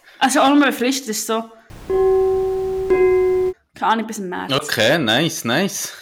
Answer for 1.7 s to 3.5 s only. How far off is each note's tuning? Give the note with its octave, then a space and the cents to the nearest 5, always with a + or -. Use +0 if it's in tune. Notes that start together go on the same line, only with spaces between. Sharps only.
F#4 +45
F#4 +0